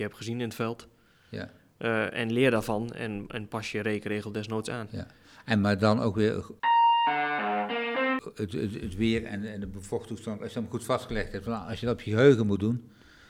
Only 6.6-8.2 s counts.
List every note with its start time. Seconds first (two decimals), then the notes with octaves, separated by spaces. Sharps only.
6.64 A#5
7.07 D3
7.38 G#2
7.70 A#3
7.96 C4